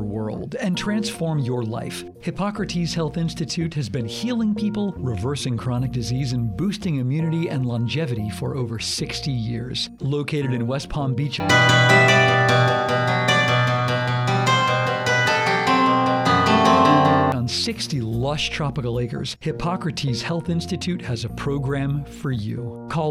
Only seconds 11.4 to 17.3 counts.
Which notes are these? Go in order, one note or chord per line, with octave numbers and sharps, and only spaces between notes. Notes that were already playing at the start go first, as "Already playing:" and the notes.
Already playing: G2 E3 G3
B2 B4
B2 B4
G3 E5
G3 D5
B2
B2
B2
B2
F#3
F#3 D5
B2
B2
B2
B2
G3
G3 C5
B2
B2
B2 B4
B2 A4
F#3 G4
F#3 C4
B2
B2
F#2 B3
G3 A3
F#2 C4
D3
F#2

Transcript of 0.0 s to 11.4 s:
world and transform your life. Hippocrates Health Institute has been healing people, reversing chronic disease, and boosting immunity and longevity for over 60 years. Located in West Palm Beach